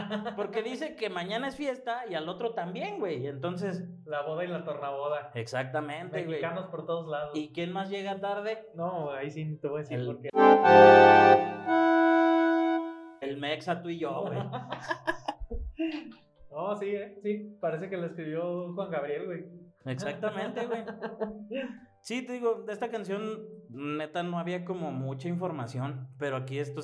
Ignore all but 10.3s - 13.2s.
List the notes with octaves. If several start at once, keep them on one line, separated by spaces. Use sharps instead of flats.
G#3 C4 D4 G4 A4 G5
G#2 F3 G4 F#5 G5 A5
E4 F#5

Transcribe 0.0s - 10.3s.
Porque dice que mañana es fiesta y al otro también, güey. Entonces, La boda y la tornaboda. exactamente, güey. Mexicanos por todos lados. ¿Y quién más llega tarde? No, ahí sí te voy a decir El, por qué.